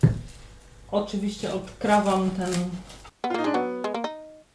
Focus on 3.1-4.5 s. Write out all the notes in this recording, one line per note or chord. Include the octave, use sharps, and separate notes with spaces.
B3
F4
A#3 D#4
G#3 D4
F#3 B3
G#3
A#3
D#4